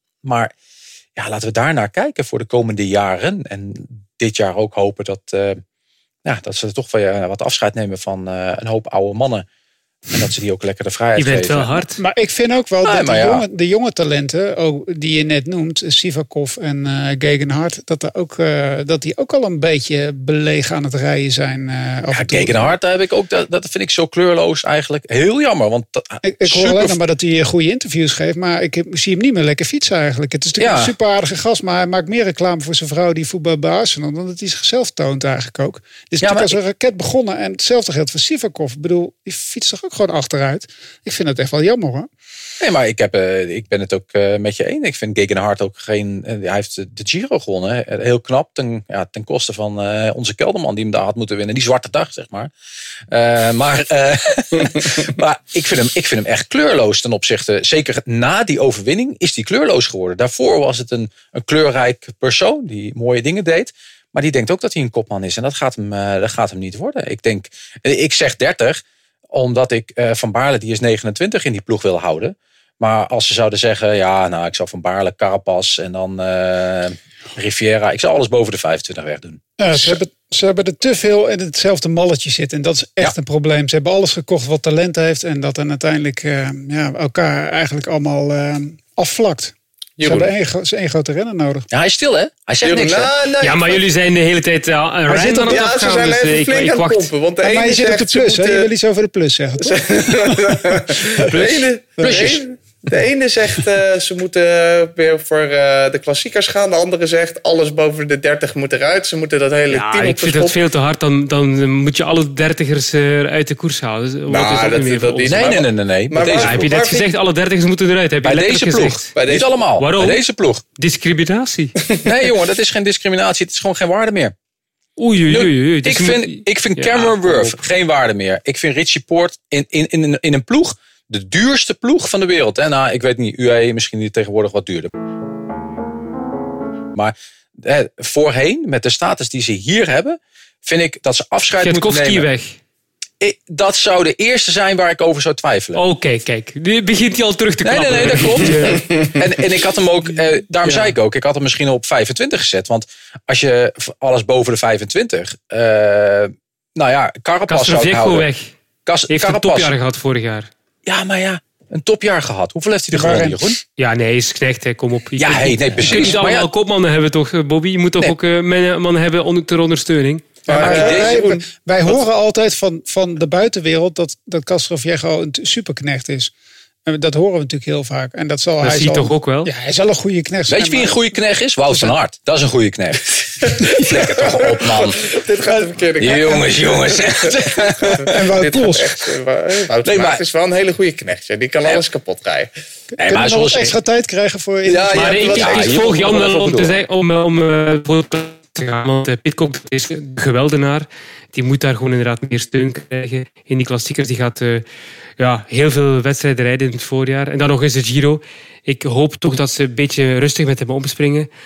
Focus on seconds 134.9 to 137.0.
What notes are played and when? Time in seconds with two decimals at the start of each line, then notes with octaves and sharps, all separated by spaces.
134.94 E3 A3
135.22 C#3
135.49 D#2
135.77 D#2 A#3
136.05 E3
136.13 C4
136.18 B3
136.32 C#3
136.60 A3 C#4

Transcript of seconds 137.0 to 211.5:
Maar hè, voorheen, met de status die ze hier hebben, vind ik dat ze afscheid moeten nemen. weg. Ik- dat zou de eerste zijn waar ik over zou twijfelen. Oké, kijk. Nu begint hij al terug te Nee, nee, klappen. nee, dat klopt. Ja. En, en ik had hem ook, eh, daarom Ja. zei ik ook, ik had hem misschien op 25 gezet. Want als je alles boven de 25, eh, nou ja, Carapaz zou ik houden. weg. Cas, Heeft een topjaar gehad vorig jaar. Ja, maar ja, een topjaar gehad. Hoeveel heeft hij er gewonnen, Jeroen? Ja, nee, is knecht. Hè. Kom op. Je Ja, kunt hey, niet- nee, Je kunt precies. niet Maar allemaal ja, kopmannen hebben, toch, eh, Bobby? Je moet toch Nee. ook eh, mannen hebben onder, ter ondersteuning? Maar, maar deze- wij, horen altijd van, van de buitenwereld dat, dat Castroviejo een t- superknecht is. En dat horen we natuurlijk heel vaak. En dat zal Dat hij zie zal, toch ook wel? Ja, hij zal een goede knecht zijn. Weet je wie een maar- goede knecht is? Wout van Aert. Dat is een goede knecht. Flikker toch op, man. dit gaat de verkeerde kant. Jongens, jongens. En Wout Poels. eh, eh, Wout Nee, maar- is wel een hele goede knechtje. Die kan alles kapot rijden. Nee, Kunnen we maar zoals extra tijd krijgen voor... Ja, Maar ja, ik, ja, ik volg Jan om even te, zeggen, om, eh, om eh, voor te gaan. Want Pitcock is een geweldenaar. Die moet daar gewoon inderdaad meer steun krijgen in die klassiekers. Die gaat eh, ja, heel veel wedstrijden rijden in het voorjaar. En dan nog eens de Giro. Ik hoop toch dat ze een beetje rustig met hem omspringen.